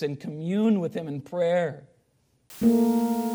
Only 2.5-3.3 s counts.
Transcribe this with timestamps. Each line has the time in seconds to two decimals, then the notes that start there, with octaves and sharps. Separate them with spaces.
2.61 A3 A#3